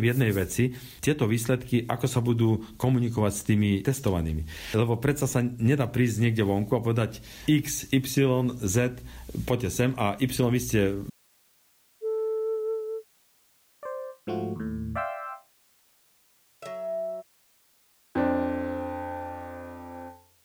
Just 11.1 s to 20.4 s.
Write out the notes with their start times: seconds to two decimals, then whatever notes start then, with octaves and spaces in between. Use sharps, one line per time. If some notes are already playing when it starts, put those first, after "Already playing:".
12.02 A4
13.83 C5 D5
14.27 G#2 F3 A3 F4 F#4
14.56 D#2 A2
14.95 D5 E5 F5 G5 C6 E6
16.62 F#3 E5
18.15 F2 C4 D4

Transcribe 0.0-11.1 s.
v jednej veci, tieto výsledky, ako sa budú komunikovať s tými testovanými. Lebo predsa sa nedá prísť niekde vonku a povedať X, Y, Z, poďte sem a Y vy ste